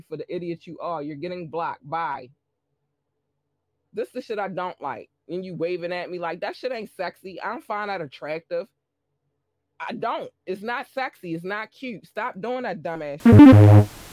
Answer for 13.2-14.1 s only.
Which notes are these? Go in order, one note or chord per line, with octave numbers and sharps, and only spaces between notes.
A#3
G#2
D4
C4
G#2